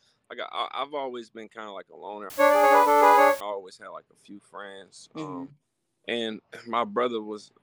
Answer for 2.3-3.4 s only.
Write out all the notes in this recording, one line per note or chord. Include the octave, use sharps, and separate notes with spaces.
D4 C#5
G#4 D5
C#5
D4 B4
D4 A4
G#4 B4
D4 C#5